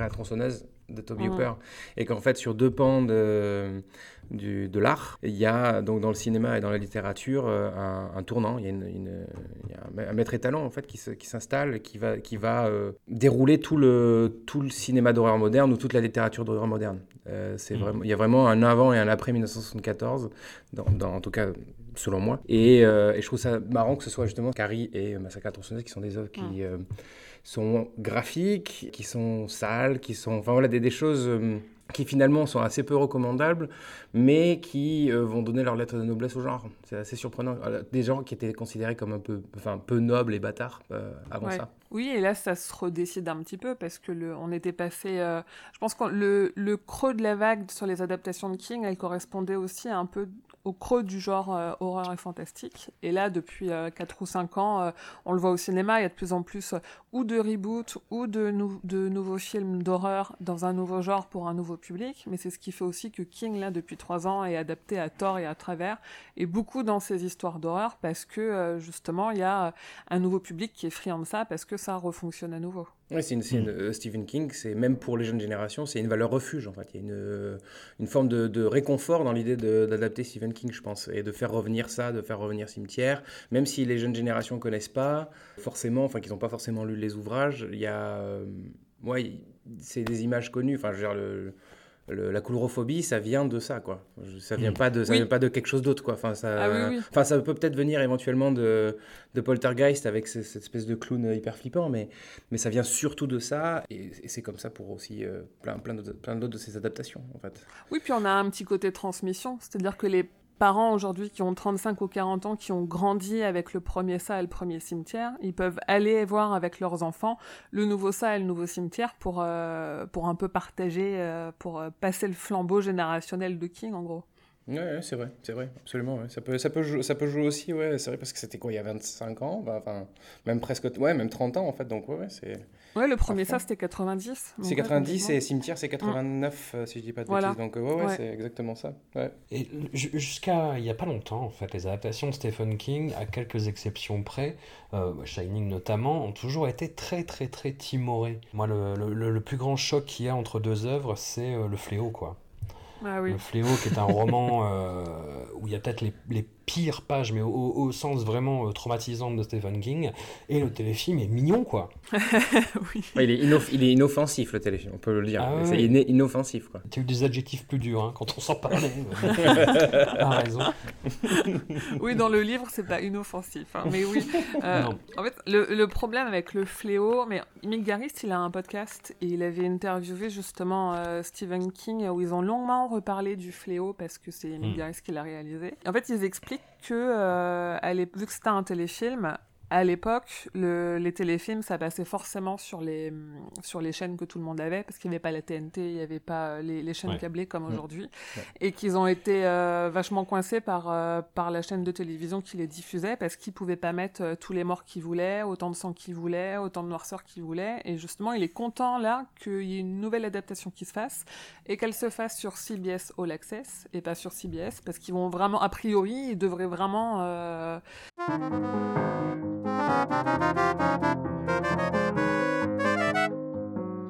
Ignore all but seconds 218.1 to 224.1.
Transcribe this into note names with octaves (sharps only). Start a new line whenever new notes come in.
F4
D#3 D4 E4
C4
G#2 B3
B3
G#3
G#1
D#3
G#2
G#3 C4
D4
G#1 B3 C#4
C3 C4 D4
C#4 D#4
E2
D#4 F4
F3 F4 G4
F1 C#4 D#4
C3 D4 E4
E2
F3 A#4 C5
C5 D5
F1
C#5 D#5
G#3 C5 D5
D#3 B4 C#5
C4
G#2
C#5
G#3 C5 D5
F5
D5 E5
D#3
E5 F#5
C4
G#2
F#3